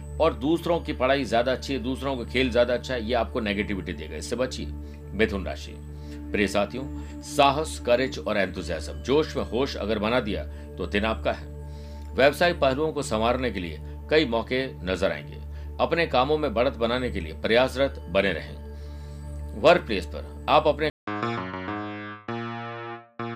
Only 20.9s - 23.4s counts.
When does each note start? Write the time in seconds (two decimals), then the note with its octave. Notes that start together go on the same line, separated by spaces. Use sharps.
21.07 G#2
21.22 A#2
21.37 F#2
21.53 F#2
21.68 G#2
22.28 A#2
23.19 A#2